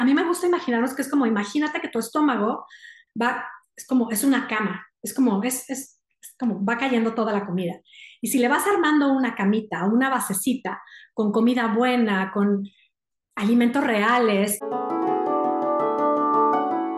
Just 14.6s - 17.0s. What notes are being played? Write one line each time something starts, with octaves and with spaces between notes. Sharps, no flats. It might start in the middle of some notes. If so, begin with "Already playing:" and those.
Already playing: A3 C#4 G#4
B3
E4
F#4
B3 G#4
D4
B3
D4
A3 E5
D4
D4
A3
C#4 F#5
E4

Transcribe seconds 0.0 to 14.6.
mí me gusta imaginarnos que es como, imagínate que tu estómago va, es como, es una cama, es como, es, es, como, va cayendo toda la comida. Y si le vas armando una camita, una basecita, con comida buena, con alimentos reales